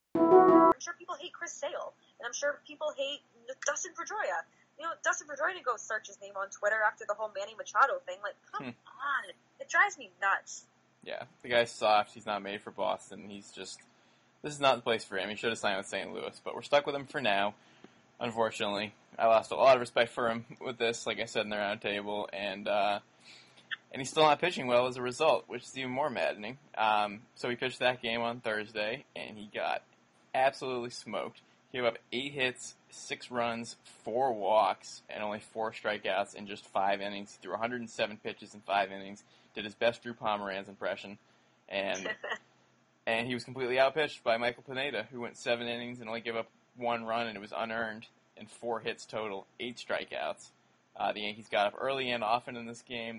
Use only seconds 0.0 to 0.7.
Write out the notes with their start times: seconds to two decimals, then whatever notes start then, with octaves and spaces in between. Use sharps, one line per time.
0.15 E4
0.31 F#4
0.48 E4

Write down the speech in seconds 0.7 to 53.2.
I'm sure people hate Chris Sale, and I'm sure people hate Dustin Pedroia. You know, Dustin Pedroia go search his name on Twitter after the whole Manny Machado thing. Like, come on, it drives me nuts. Yeah, the guy's soft. He's not made for Boston. He's just this is not the place for him. He should have signed with St. Louis, but we're stuck with him for now. Unfortunately, I lost a lot of respect for him with this, like I said in the roundtable, and uh, and he's still not pitching well as a result, which is even more maddening. Um, so he pitched that game on Thursday, and he got absolutely smoked. He gave up eight hits, six runs, four walks, and only four strikeouts in just five innings. He threw 107 pitches in five innings. Did his best Drew Pomeranz impression, and and he was completely outpitched by Michael Pineda, who went seven innings and only gave up one run, and it was unearned, and four hits total, eight strikeouts. Uh, the Yankees got up early and often in this game.